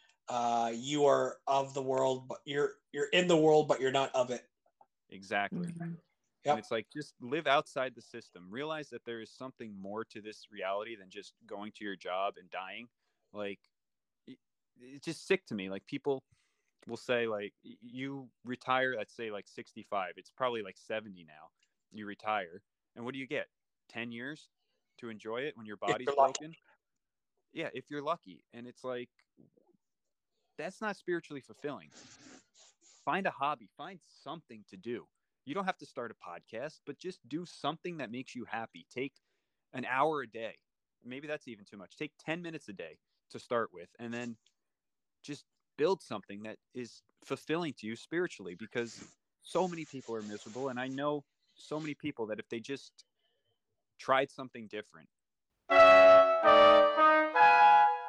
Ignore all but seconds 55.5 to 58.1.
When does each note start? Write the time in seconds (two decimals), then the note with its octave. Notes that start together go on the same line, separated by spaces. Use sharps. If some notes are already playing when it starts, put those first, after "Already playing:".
55.72 C#4 F#4 E5
56.43 A3 D#4 D5 D#5 G5
56.97 D#4
57.35 B4 F5 G#5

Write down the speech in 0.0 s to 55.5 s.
uh, "You are of the world, but you're you're in the world, but you're not of it." exactly. Mhm. Yep. And it's like just live outside the system. Realize that there is something more to this reality than just going to your job and dying. Like it- it's just sick to me. Like people will say like you retire let's say like 65. It's probably like 70 now. You retire. And what do you get? 10 years to enjoy it when your body's broken? Yeah, if you're lucky. And it's like that's not spiritually fulfilling. Find a hobby, find something to do. You don't have to start a podcast, but just do something that makes you happy. Take an hour a day. Maybe that's even too much. Take 10 minutes a day to start with, and then just build something that is fulfilling to you spiritually because so many people are miserable. And I know so many people that if they just tried something different,